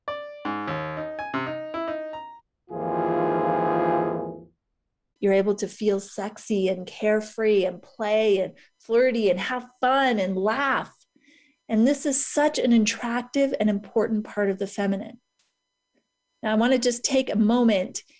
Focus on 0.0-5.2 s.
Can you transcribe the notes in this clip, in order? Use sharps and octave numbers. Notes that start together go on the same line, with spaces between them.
D5
G#2
D#2
D#4
G#5
C3
D#4
E4
D#4
A#5
G#1 D#2 E3 F3 F4 G#4